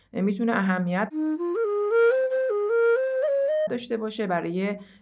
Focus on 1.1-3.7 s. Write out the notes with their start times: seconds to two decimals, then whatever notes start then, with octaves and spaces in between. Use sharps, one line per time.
1.12 D#4
1.38 F4
1.55 A#4
1.64 G#4
1.91 A#4
2.11 C5
2.30 C5
2.49 G#4
2.69 A#4
2.96 C5
3.22 D#5
3.27 C#5
3.48 D#5